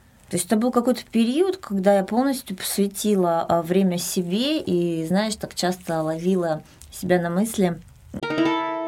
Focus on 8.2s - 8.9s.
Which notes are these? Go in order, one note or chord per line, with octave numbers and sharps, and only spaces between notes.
A#4
D#4
E4
A4